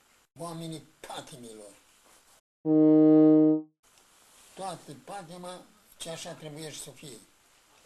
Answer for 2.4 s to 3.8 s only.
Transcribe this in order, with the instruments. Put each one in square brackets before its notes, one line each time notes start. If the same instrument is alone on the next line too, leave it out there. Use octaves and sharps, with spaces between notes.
[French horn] D#3